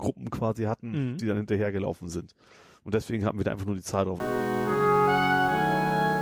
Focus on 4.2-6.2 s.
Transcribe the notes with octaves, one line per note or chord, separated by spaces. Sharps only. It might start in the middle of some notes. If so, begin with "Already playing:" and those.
Already playing: B2 G#3 D#4 F#4
F#2 C#3 F#3 C#4 G#4
F#5
D#3 F#3 A3 C#4 E4 G#5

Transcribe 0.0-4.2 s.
Gruppen quasi hatten, Mhm. die dann hinterhergelaufen sind. Und deswegen hatten wir da einfach nur die Zahl drauf.